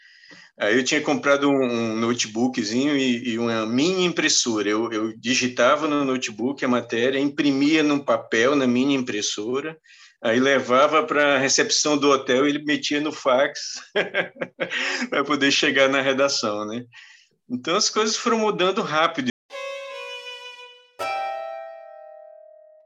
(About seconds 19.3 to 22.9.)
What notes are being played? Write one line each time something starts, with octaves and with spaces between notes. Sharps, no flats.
C5 C#5
B4
D#5 E5 F#5 G5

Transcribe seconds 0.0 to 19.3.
Aí eu tinha comprado um, um notebookzinho e, e, uma mini impressora. Eu, eu, digitava no notebook a matéria, imprimia num papel na mini impressora, aí levava para a recepção do hotel e ele metia no fax para poder chegar na redação, né? Então as coisas foram mudando rápido.